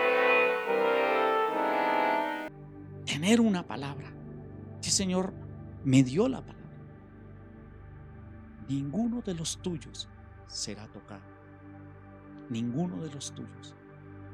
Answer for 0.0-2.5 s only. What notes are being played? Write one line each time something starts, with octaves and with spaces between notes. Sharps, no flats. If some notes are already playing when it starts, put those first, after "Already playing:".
Already playing: A2 F#3 A3 C4 B4
G2 E3 G3 C4 A#4
A4
C3 E3 G#3 B3 D4 D#4